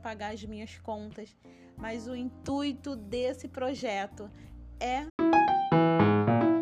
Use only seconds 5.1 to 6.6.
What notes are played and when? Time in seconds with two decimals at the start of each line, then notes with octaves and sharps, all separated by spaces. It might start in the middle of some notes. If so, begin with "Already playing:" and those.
5.19 E4
5.33 G#5
5.48 G5
5.72 E3
5.99 G#2
6.27 A#2
6.41 E4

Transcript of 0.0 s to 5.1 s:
pagar as minhas contas. Mas o intuito desse projeto é